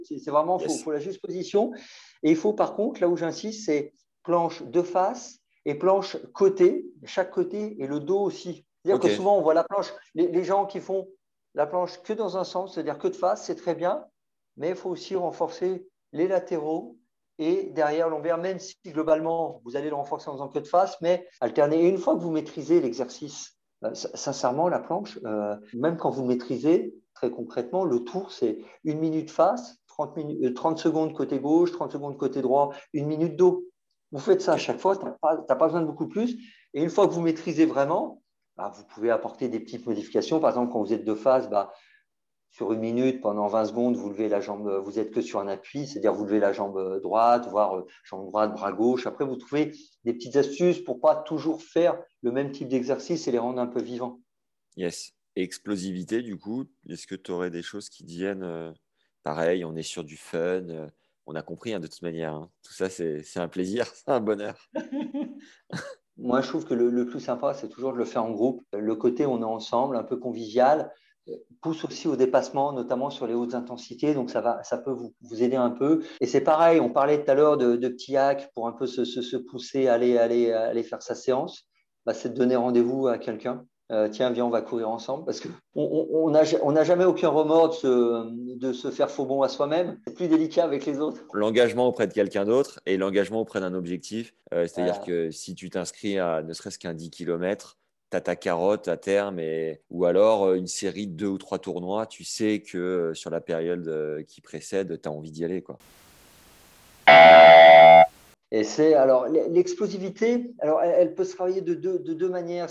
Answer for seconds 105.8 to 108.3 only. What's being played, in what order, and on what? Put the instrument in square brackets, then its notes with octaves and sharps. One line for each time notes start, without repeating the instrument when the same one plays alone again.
[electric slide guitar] E5 F#5